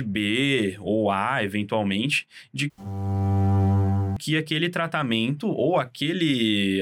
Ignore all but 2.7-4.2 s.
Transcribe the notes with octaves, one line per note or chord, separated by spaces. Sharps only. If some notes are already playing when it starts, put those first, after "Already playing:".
G2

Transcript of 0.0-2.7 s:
B ou A, eventualmente, de